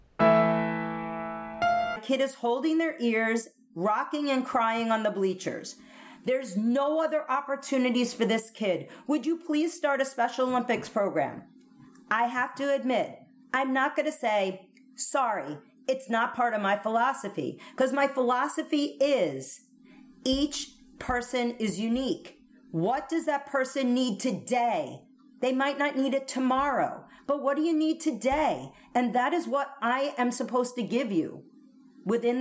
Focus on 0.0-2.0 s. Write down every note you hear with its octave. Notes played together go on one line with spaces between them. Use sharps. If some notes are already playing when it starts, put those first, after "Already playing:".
E3 A3 E4 E5
F5